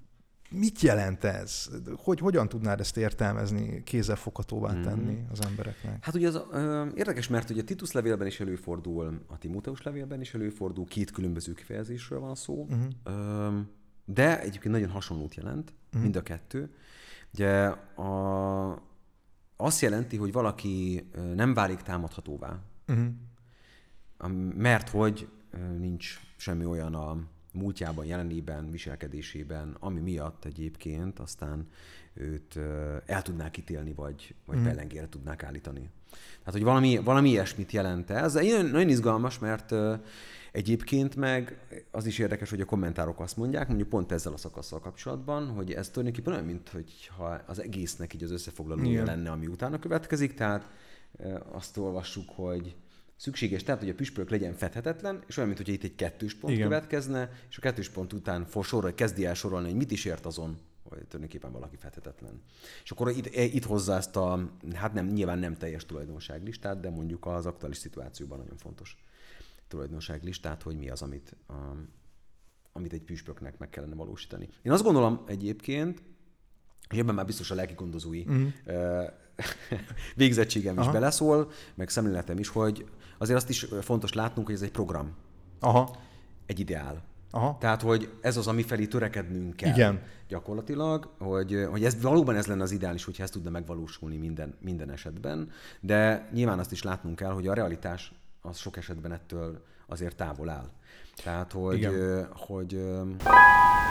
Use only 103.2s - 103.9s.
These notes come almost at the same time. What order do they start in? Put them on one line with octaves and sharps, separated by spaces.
G5 D#6 B5 G#5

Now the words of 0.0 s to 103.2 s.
mit jelent ez? Hogy, hogyan tudnád ezt értelmezni, kézzelfoghatóvá mhm. tenni mm. az embereknek? Hát ugye az ö, érdekes, mert ugye a Titus levélben is előfordul, a Timóteus levélben is előfordul, két különböző kifejezésről van szó, mm. ö, de egyébként nagyon hasonlót jelent, mm. mind a kettő. Ugye a, azt jelenti, hogy valaki nem válik támadhatóvá, uh-huh. mert hogy nincs semmi olyan a, múltjában, jelenében, viselkedésében, ami miatt egyébként aztán őt el tudnák ítélni, vagy, vagy mm. pellengére tudnák állítani. Tehát, hogy valami, valami ilyesmit jelent ez. Nagyon, nagyon izgalmas, mert egyébként meg az is érdekes, hogy a kommentárok azt mondják, mondjuk pont ezzel a szakaszsal kapcsolatban, hogy ez tulajdonképpen olyan, mint hogyha az egésznek így az összefoglalója lenne, ami utána következik. Tehát azt olvassuk, hogy szükséges, tehát hogy a püspök legyen fedhetetlen, és olyan, mint hogy itt egy kettős pont Igen. következne, és a kettős pont után sorra, kezdi el sorolni, hogy mit is ért azon, hogy tulajdonképpen valaki fedhetetlen. És akkor itt, e, itt hozza ezt a, hát nem, nyilván nem teljes tulajdonságlistát, de mondjuk az aktuális szituációban nagyon fontos tulajdonságlistát, hogy mi az, amit, a, amit egy püspöknek meg kellene valósítani. Én azt gondolom egyébként, és ebben már biztos a lelki gondozói mm. végzettségem Aha. is beleszól, meg szemléletem is, hogy azért azt is fontos látnunk, hogy ez egy program. Aha. Egy ideál. Aha. Tehát, hogy ez az, ami felé törekednünk kell. Igen. Gyakorlatilag, hogy, hogy ez valóban ez lenne az ideális, hogyha ez tudna megvalósulni minden, minden esetben, de nyilván azt is látnunk kell, hogy a realitás az sok esetben ettől azért távol áll. Tehát, hogy, Igen. hogy